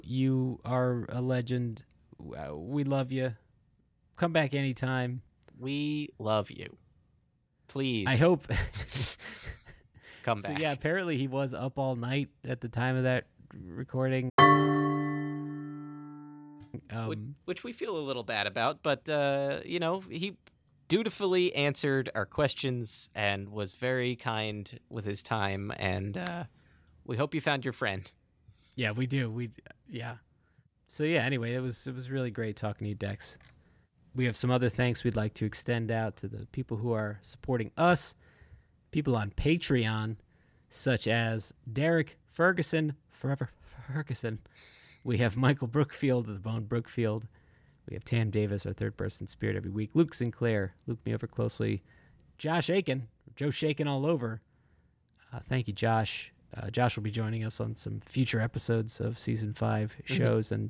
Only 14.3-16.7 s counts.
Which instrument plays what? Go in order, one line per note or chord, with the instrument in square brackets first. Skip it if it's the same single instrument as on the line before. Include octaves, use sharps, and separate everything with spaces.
[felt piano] D3 A6 B6 [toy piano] G4 F5 C#6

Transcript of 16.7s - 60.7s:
which, Um, which we feel a little bad about, but uh, you know, he dutifully answered our questions and was very kind with his time, and uh, we hope you found your friend. yeah, we do. We yeah. So yeah. Anyway, it was it was really great talking to you, Dex. We have some other thanks we'd like to extend out to the people who are supporting us, people on Patreon, such as Derek Ferguson, Forever Ferguson. We have Michael Brookfield of the Bone Brookfield. We have Tam Davis, our third person spirit every week. Luke Sinclair, Luke me over closely. Josh Aiken, Joe Shaken all over. Uh, thank you, Josh. Uh, Josh will be joining us on some future episodes of season 5 shows, and